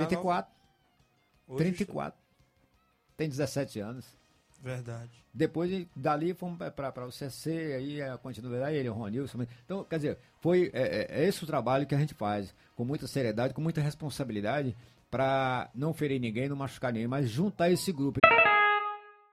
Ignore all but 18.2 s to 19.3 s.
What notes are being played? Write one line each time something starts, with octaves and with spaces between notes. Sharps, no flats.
E5
A#4
E5
G#4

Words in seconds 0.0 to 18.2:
34. Hoje 34. Tem 17 anos. Verdade. Depois, dali, fomos para o CC, aí a continuidade, ele, o Ronilson. Então, quer dizer, foi é, é- é esse o trabalho que a gente faz, com muita seriedade, com muita responsabilidade, para não ferir ninguém, não machucar ninguém, mas juntar esse grupo.